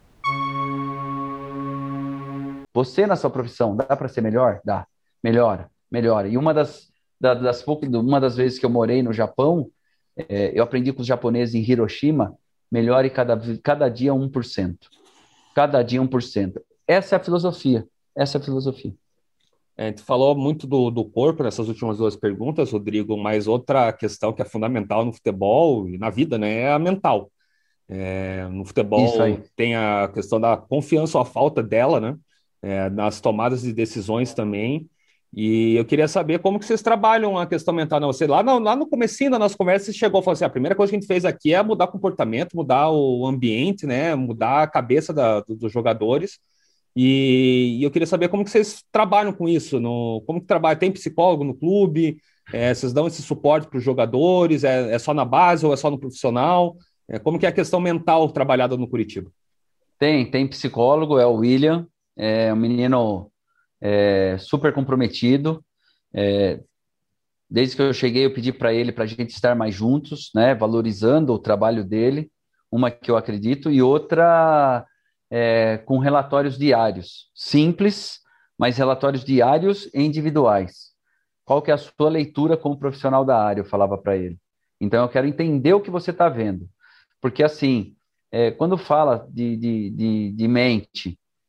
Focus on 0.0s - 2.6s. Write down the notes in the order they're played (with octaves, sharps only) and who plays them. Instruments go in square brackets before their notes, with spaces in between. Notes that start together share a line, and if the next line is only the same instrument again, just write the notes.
[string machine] C#3 [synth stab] C#6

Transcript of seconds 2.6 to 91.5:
Você na sua profissão, dá para ser melhor? Dá. Melhora, melhora. E uma das, das, das poucas, uma das vezes que eu morei no Japão, é, eu aprendi com os japoneses em Hiroshima, melhore cada, cada dia 1%. Cada dia 1%. Essa é a filosofia. Essa é a filosofia. É, tu falou muito do, do corpo nessas últimas duas perguntas, Rodrigo, mas outra questão que é fundamental no futebol e na vida, né, é a mental. É, no futebol tem a questão da confiança ou a falta dela, né, é, nas tomadas de decisões também. E eu queria saber como que vocês trabalham a questão mental. Não, você, lá, no, lá no comecinho da nossa conversa, você chegou e falou assim, a primeira coisa que a gente fez aqui é mudar o comportamento, mudar o ambiente, né, mudar a cabeça da, dos jogadores. E, e, eu queria saber como que vocês trabalham com isso, no, como que trabalha, tem psicólogo no clube, é, vocês dão esse suporte para os jogadores, é, é, só na base ou é só no profissional? É, como que é a questão mental trabalhada no Curitiba? Tem, tem psicólogo, é o William, é um menino é, super comprometido. É, desde que eu cheguei, eu pedi para ele para a gente estar mais juntos, né, valorizando o trabalho dele, uma que eu acredito, e outra é, com relatórios diários, simples, mas relatórios diários e individuais. Qual que é a sua leitura como profissional da área? Eu falava para ele. Então eu quero entender o que você está vendo, porque assim, é, quando fala de, de, de, de mente,